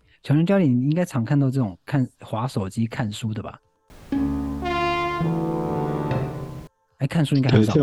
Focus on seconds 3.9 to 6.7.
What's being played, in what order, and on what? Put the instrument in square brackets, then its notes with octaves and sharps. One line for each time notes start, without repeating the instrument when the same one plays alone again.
[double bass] D2 [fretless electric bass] C#4
[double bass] D3 [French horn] F4
[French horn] D2 [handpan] E3
[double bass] D#2 D3
[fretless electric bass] C3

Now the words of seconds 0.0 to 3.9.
小强教练，你应该常看到这种看划手机看书的吧？